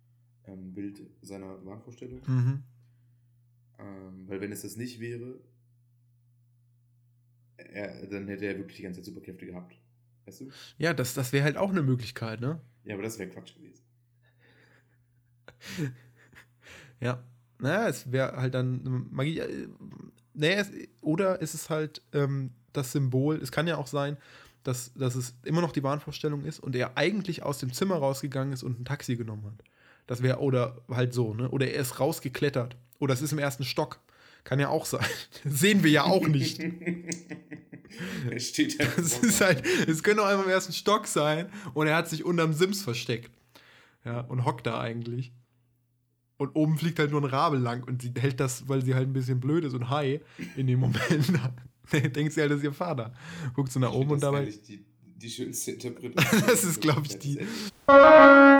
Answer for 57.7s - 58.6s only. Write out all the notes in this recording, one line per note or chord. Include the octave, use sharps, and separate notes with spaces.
C#4
C#4
D#4
C#4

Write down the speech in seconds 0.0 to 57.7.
ein Bild seiner Wahnvorstellung. mhm. Ähm, weil wenn es das nicht wäre, er, dann hätte er wirklich die ganze Zeit Superkräfte gehabt. Weißt du? Ja, das, das wäre halt auch eine Möglichkeit, ne? Ja, aber das wäre Quatsch gewesen. Ja. Naja, es wäre halt dann Magie. Äh, naja, es, oder ist es halt ähm, das Symbol, es kann ja auch sein, dass, dass es immer noch die Wahnvorstellung ist und er eigentlich aus dem Zimmer rausgegangen ist und ein Taxi genommen hat. Das wäre, oder halt so, ne? Oder er ist rausgeklettert. Oder es ist im ersten Stock. Kann ja auch sein. Sehen wir ja auch nicht. er steht ja Das ist halt, es könnte auch einmal im ersten Stock sein und er hat sich unterm Sims versteckt. Ja, und hockt da eigentlich. Und oben fliegt halt nur ein Rabe lang und sie hält das, weil sie halt ein bisschen blöd ist und high in dem Moment. denkt sie halt, das ist ihr Vater. Guckt so nach oben und dabei. Das ist die, die schönste Interpretation. Das ist, glaub ich, die-